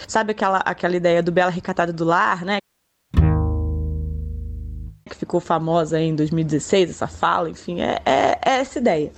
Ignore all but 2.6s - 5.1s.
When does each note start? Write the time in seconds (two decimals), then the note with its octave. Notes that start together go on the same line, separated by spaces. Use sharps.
3.14 G#1 D#2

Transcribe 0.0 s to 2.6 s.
Sabe aquela, aquela ideia do Bela Recatada do Lar, né?